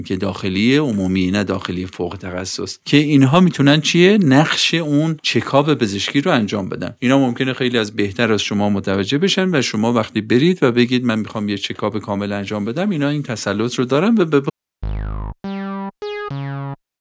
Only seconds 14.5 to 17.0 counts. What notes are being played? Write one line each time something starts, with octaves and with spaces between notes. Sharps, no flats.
G#1
G3
G#4
C#3